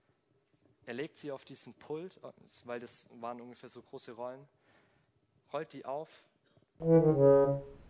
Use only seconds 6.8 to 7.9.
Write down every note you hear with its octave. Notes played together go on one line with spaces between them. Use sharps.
E3
D#3
C#3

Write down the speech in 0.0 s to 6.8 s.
Er legt sie auf diesen Pult, weil das waren ungefähr so große Rollen, rollt die auf